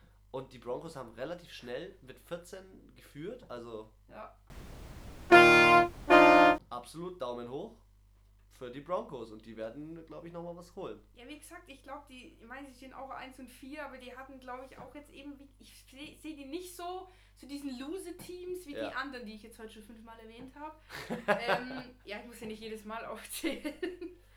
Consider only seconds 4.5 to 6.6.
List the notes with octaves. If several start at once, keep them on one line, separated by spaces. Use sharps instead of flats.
A#2 D#3 F4
F3 D4 D#4 F4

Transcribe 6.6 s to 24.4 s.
absolut Daumen hoch für die Broncos und die werden, glaube ich, nochmal was holen. Ja, wie gesagt, ich glaube, die, ich meine, sie stehen auch 1 und 4, aber die hatten, glaube ich, auch jetzt eben, ich sehe seh die nicht so zu diesen Lose-Teams wie Ja. die anderen, die ich jetzt heute schon fünfmal erwähnt habe. ähm, ja, ich muss ja nicht jedes Mal aufzählen.